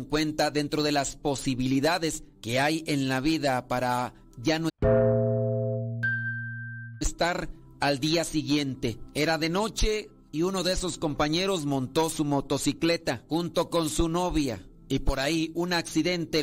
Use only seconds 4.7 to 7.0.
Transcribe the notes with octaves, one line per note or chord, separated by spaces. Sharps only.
A#2 G#4 C5 E5
G6